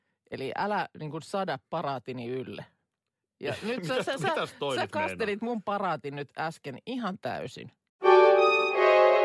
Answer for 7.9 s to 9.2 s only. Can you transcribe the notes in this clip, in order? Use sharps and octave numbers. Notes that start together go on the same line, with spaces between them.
F#4 G4 A4 D5 G5 G#5
D#6
F#4 G#4 C5 C#5 D#5 E5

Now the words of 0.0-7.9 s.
Eli älä niin kuin sada paraatini ylle. Ja nyt sä, sä, sä, sä nyt kastelit mun paraatin nyt äsken ihan täysin.